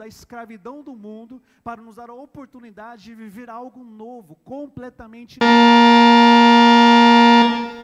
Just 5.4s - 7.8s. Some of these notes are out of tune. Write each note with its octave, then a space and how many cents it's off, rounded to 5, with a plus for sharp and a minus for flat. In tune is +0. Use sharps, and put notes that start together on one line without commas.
A#3 +20 A5 +0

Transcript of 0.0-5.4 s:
da escravidão do mundo, para nos dar a oportunidade de viver algo novo, completamente